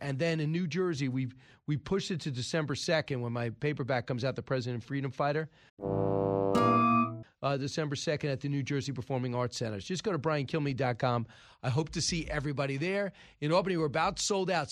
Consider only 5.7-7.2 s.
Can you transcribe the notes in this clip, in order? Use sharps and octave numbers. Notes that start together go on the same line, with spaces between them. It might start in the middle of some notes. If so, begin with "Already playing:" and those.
A1 G2 E3
A#2 A#3 E4 F5 D6 D#6